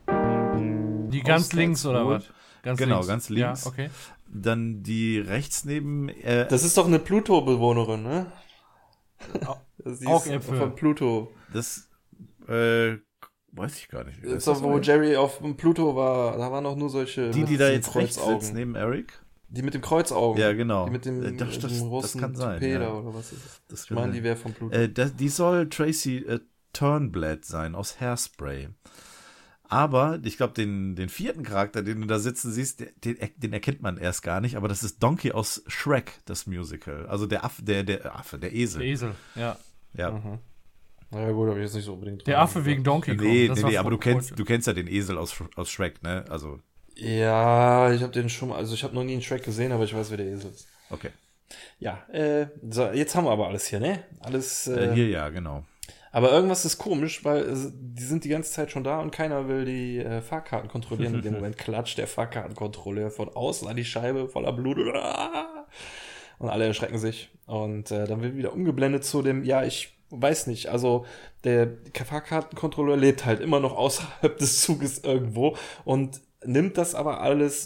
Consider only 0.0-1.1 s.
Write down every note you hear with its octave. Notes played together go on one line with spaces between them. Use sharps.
G3 A#3 D#4 G4
A#2
A2 D#3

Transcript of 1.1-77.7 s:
Die ganz Cats links oder wohl. was? Ganz Genau, links. ganz links. Ja, okay. Dann die rechts neben, äh, Das ist doch eine Pluto-Bewohnerin, ne? Das ist Augäpfel. von Pluto. das, äh, weiß ich gar nicht. Das ist doch, das wo? Jerry auf dem Pluto war. Da waren doch nur solche. die, die da jetzt rechts sitzt neben Eric. Die mit dem Kreuzaugen. Ja, genau. Die mit dem, Äh, das- mit das- dem das kann sein, ja. oder was ist das? Das Ich meine, die wäre von Pluto. Äh, das, die soll Tracy äh, Turnblad sein aus Hairspray. Aber ich glaube, den, den vierten Charakter, den du da sitzen siehst, den, den, er- erkennt man erst gar nicht, aber das ist Donkey aus Shrek, das Musical. Also der Affe, der, der Affe, der Esel. Der Esel, ja. ja. Na ja, gut, habe ich jetzt nicht so unbedingt Der Affe wegen. Donkey Kong. Nee, nee, nee, aber du kennst, du kennst ja den Esel aus, aus Shrek, ne? Also, Ja, ich habe den schon mal, also ich habe noch nie einen Track gesehen, aber ich weiß, wer der Esel ist. okay. Ja, äh, so, jetzt haben wir aber alles hier, ne? Alles, äh, Äh, hier, ja, genau. Aber irgendwas ist komisch, weil die sind die ganze Zeit schon da und keiner will die äh, Fahrkarten kontrollieren. In dem Moment klatscht der Fahrkartenkontrolleur von außen an die Scheibe voller Blut. Und alle erschrecken sich. Und äh, dann wird wieder umgeblendet zu dem, ja, ich weiß nicht, also der Fahrkartenkontrolleur lebt halt immer noch außerhalb des Zuges irgendwo und nimmt das aber alles